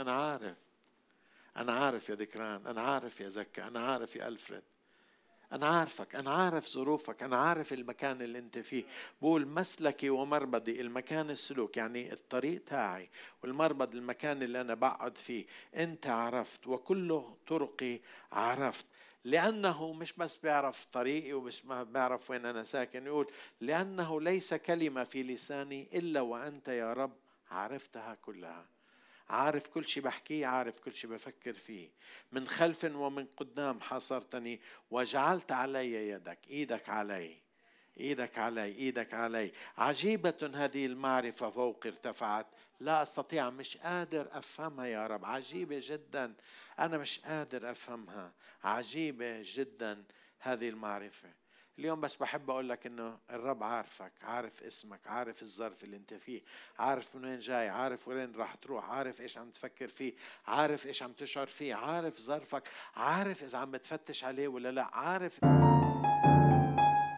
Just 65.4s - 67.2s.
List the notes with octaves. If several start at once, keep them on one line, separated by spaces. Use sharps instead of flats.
F#1 F2 D3 F5
A#5
A5
G#5
F#1 F2 D3 G#5
G5
G#5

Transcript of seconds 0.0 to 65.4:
أنا عارف. أنا عارف يا ذكران أنا عارف يا زكا أنا عارف يا ألفريد. أنا عارفك أنا عارف ظروفك أنا عارف المكان اللي أنت فيه. بقول مسلكي ومربضي المكان السلوك يعني الطريق تاعي. والمربض المكان اللي أنا بقعد فيه. أنت عرفت وكل طرقي عرفت. لأنه مش بس بيعرف طريقي ومش بيعرف وين أنا ساكن يقول لأنه ليس كلمة في لساني إلا وأنت يا رب عرفتها كلها. عارف كل شيء بحكيه عارف كل شيء بفكر فيه. من خلف ومن قدام حاصرتني وجعلت علي يدك إيدك علي إيدك علي إيدك علي. عجيبة هذه المعرفة فوق ارتفعت. لا أستطيع مش قادر أفهمها يا رب. عجيبة جدا. أنا مش قادر أفهمها. عجيبة جدا هذه المعرفة. اليوم بس بحب أقول لك إنه الرب عارفك عارف اسمك عارف الظرف اللي أنت فيه عارف من وين جاي عارف وين راح تروح عارف إيش عم تفكر فيه عارف إيش عم تشعر فيه عارف ظرفك عارف إذا عم بتفتش عليه ولا لا عارف